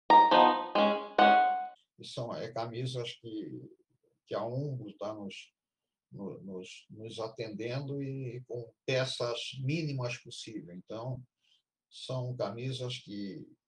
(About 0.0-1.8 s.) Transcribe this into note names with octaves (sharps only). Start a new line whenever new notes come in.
A#5
F3 B3 D#4
G#3 C#4
G#3 C#4 F#5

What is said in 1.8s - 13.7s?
e são é, camisas que, que a Umbro está nos, nos, nos atendendo e com peças mínimas possível. Então, são camisas que